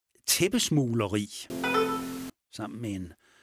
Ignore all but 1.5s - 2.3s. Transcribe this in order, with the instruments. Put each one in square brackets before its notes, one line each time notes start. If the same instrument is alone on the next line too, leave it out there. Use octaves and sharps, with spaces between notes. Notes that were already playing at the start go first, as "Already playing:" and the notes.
Already playing: [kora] C3 F3 A3
[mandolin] B4
A4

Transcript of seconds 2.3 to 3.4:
sammen med en,